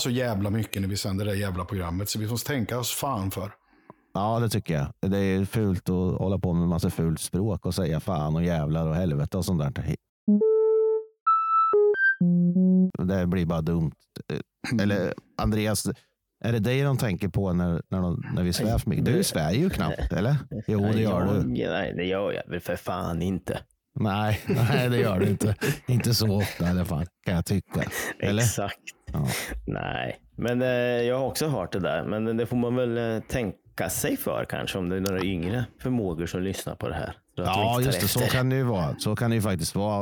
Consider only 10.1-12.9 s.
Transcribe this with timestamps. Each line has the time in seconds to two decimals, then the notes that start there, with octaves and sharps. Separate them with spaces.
10.28 G#3
10.41 A4
11.27 E6
11.73 G#4
11.94 G6
12.21 F3
12.55 F#3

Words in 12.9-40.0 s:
Det blir bara dumt. Eller Andreas, är det dig de tänker på när, när, de, när vi svär för mycket? Du svär ju knappt, eller? Jo, det gör du. Nej, det gör jag väl för fan inte. Nej, nej, det gör du inte. Inte så ofta i alla fall, kan jag tycka. Eller? Exakt. Ja. Nej, men eh, jag har också hört det där. Men det får man väl eh, tänka sig för kanske om det är några yngre förmågor som lyssnar på det här. Så Ja, just det. Så efter. kan det ju vara. Så kan det ju faktiskt vara.